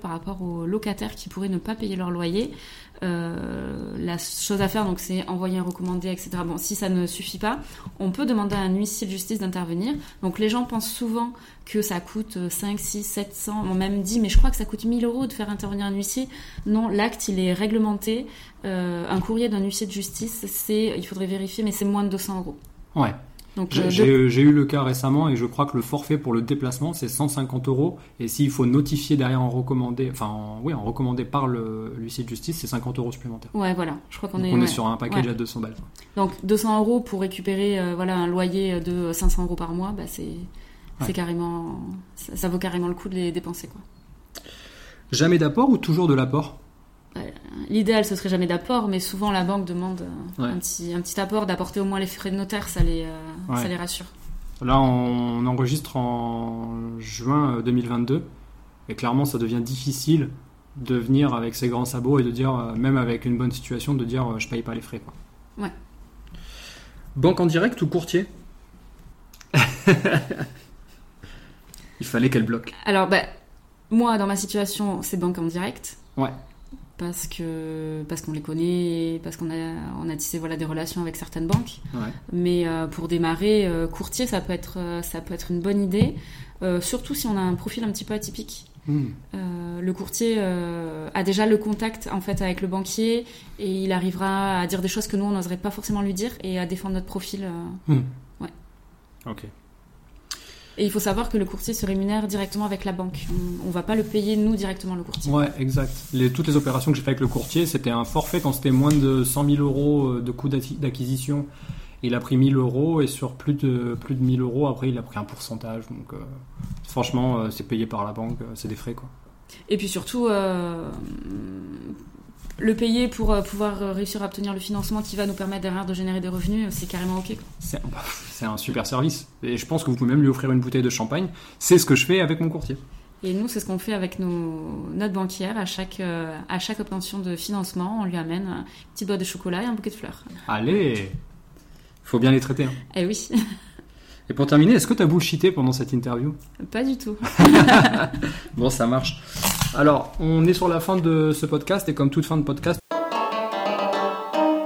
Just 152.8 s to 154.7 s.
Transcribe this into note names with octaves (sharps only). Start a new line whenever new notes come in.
E4
A#3 A4 C#5
A3
G3 F4
G#3
G3
G3 A4 C#5
G3 D#4